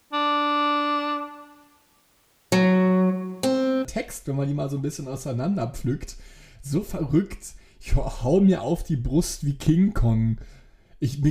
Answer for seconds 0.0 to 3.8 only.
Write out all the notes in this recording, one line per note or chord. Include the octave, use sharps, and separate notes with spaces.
D4
F#3
C4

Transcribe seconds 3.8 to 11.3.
Text, wenn man die mal so ein bisschen auseinander pflückt, so verrückt. Ich hau mir auf die Brust wie King Kong. Ich, mir